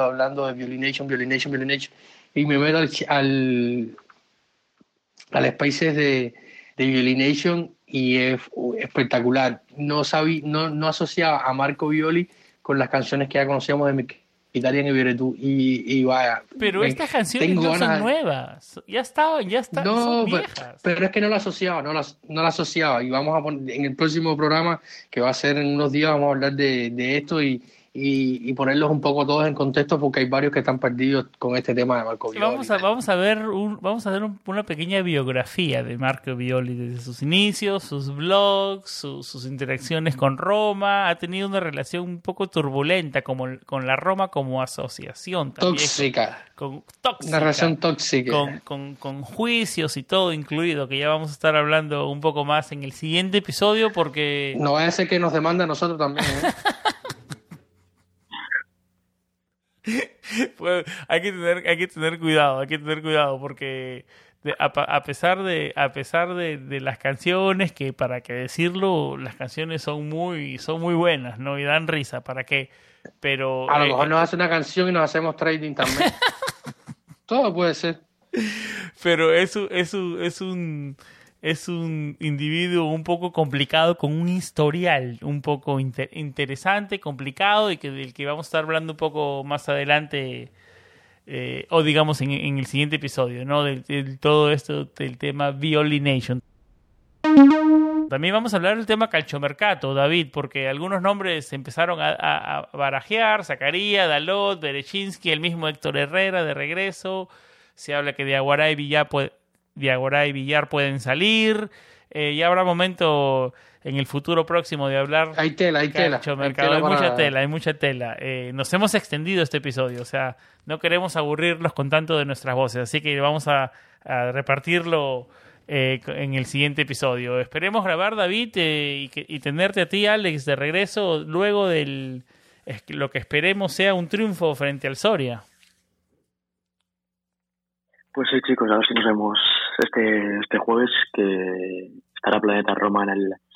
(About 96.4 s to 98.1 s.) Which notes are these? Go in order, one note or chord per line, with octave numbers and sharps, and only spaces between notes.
D#4
C#4
D#4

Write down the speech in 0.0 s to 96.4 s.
hablando de Violination, Violination, Violination. Y me meto al, al, al Spaces de, de Violination y es espectacular. No, sabí, no, no asociaba a Marco Violi con las canciones que ya conocíamos de Italian y y, vaya. Pero estas canciones no son nuevas, ya estaban, ya están, no, Pero, es que no la asociaba, no la, no la asociaba y vamos a poner en el próximo programa que va a ser en unos días vamos a hablar de, de esto y, y, ponerlos un poco todos en contexto porque hay varios que están perdidos con este tema de Marco Violi. Vamos a, vamos a ver vamos a ver una pequeña biografía de Marco Violi desde sus inicios, sus blogs, sus interacciones con Roma. Ha tenido una relación un poco turbulenta como, con la Roma como asociación. tóxica. Con, tóxica. Una relación tóxica. Con, con, juicios y todo incluido, que ya vamos a estar hablando un poco más en el siguiente episodio porque... No va a ser que nos demanda a nosotros también. ¿eh? pues, hay que tener hay que tener cuidado hay que tener cuidado porque a, pesar de a pesar de, las canciones que para qué decirlo las canciones son muy son muy buenas no y dan risa para qué pero a lo eh, mejor nos hace una canción y nos hacemos trading también. Todo puede ser. Pero eso eso es un es un individuo un poco complicado con un historial un poco interesante, complicado y que del que vamos a estar hablando un poco más adelante eh, o digamos en, el siguiente episodio, ¿no? Del, todo esto del tema Violination.